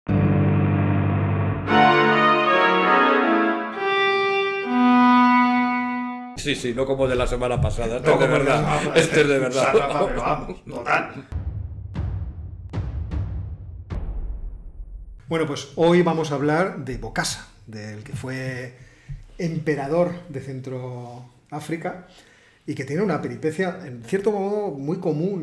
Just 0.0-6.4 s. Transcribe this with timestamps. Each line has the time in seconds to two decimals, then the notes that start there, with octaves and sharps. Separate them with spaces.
0.09 A1 G2 D3
1.67 D3 A3 F4 B4 F#5 A#5
2.11 F4 D#5
2.50 F#3 E4 A#4 C#5
2.81 B3 C#4 D#4 G#4 A4 D#5
3.20 A3 E4 F5
3.77 G4
4.67 B3